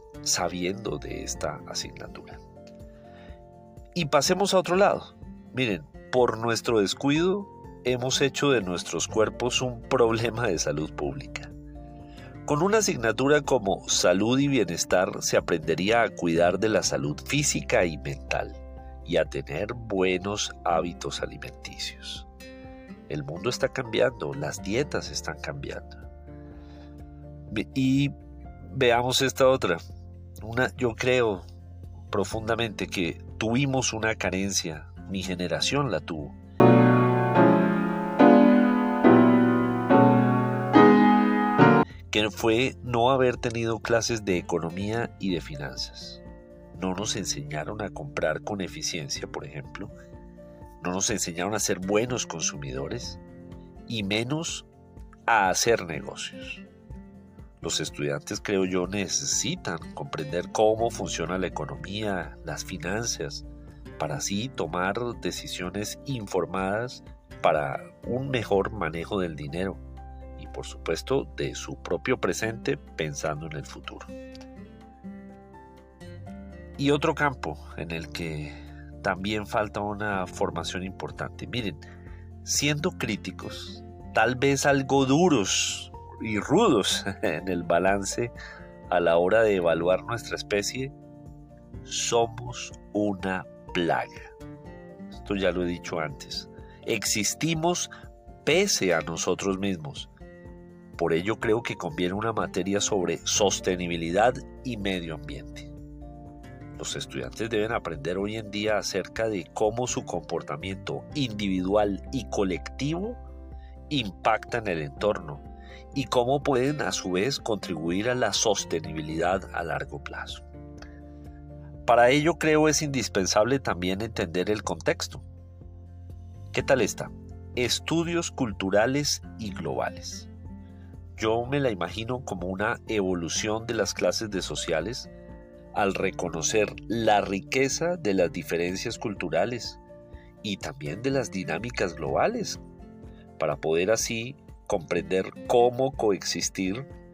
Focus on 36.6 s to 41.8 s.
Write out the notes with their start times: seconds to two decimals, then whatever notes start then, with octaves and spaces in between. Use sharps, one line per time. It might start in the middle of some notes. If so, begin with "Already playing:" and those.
Already playing: B2 F#3 A3 D4 F4
37.35 F3 G#3 C#4 E4
38.19 G#3 B3 D4 F4
39.04 A#2 F#3 B3 E4 G4
39.89 B2 G#3 C#4 F#4 A4
40.73 G#3 B3 D#4 G#4
41.58 D3 F#3 A#3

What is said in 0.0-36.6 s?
sabiendo de esta asignatura. Y pasemos a otro lado. Miren, por nuestro descuido hemos hecho de nuestros cuerpos un problema de salud pública. Con una asignatura como salud y bienestar se aprendería a cuidar de la salud física y mental y a tener buenos hábitos alimenticios. El mundo está cambiando, las dietas están cambiando. Y veamos esta otra. Una, yo creo profundamente que tuvimos una carencia mi generación la tuvo,